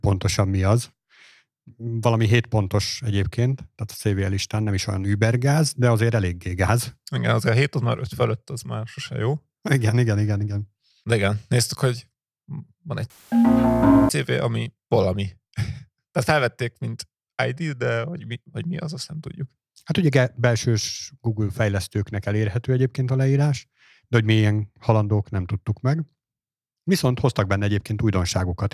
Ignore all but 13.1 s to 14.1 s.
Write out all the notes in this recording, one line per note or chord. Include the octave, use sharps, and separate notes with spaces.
A#3
A#1 C4
A#1
G#2 C#4